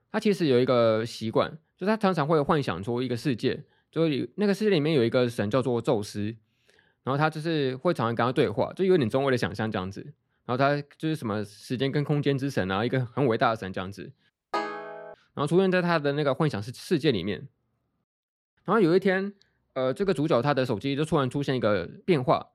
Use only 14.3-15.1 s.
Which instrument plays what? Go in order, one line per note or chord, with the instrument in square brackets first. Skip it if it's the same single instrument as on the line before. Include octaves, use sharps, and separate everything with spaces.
[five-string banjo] E3 A3 D#4 G#4